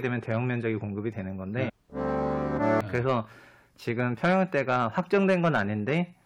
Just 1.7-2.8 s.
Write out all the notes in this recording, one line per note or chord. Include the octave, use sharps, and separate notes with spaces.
D2 D3 G3 C4
A2 F#3 A3 D4